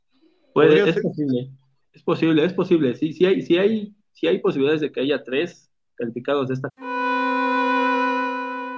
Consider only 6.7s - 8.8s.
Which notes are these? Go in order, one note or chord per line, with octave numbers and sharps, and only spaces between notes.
C4 B4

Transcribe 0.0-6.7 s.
Puede, es posible, es posible, es posible. Sí, sí hay, sí hay, sí hay posibilidades de que haya tres calificados de esta